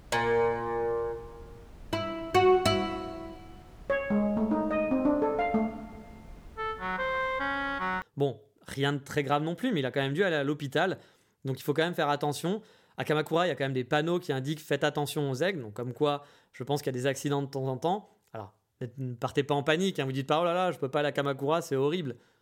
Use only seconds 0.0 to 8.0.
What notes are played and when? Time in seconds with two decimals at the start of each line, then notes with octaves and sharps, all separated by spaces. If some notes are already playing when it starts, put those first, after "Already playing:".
0.12 A#2
1.93 E4
2.35 F#4
2.66 E4
3.90 C#5
4.10 G#3
4.37 A3
4.51 D#4
4.71 D#5
4.91 C4
5.05 D4
5.22 A4
5.39 F5
5.54 A3
6.58 A4
6.80 F#3
6.98 C5
7.40 C#4
7.80 F#3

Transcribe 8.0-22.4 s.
Bon, rien de très grave non plus, mais il a quand même dû aller à l'hôpital. Donc il faut quand même faire attention. À Kamakura, il y a quand même des panneaux qui indiquent faites attention aux aigles. Donc comme quoi, je pense qu'il y a des accidents de temps en temps. Alors, ne partez pas en panique. Hein, vous dites pas oh là là, je peux pas aller à Kamakura, c'est horrible.